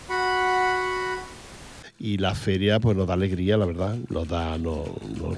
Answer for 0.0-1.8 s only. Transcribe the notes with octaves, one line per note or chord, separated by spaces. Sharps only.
F#4 F#5 B5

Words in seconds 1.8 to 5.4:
y la feria pues nos da alegría, la verdad. Nos da, nos,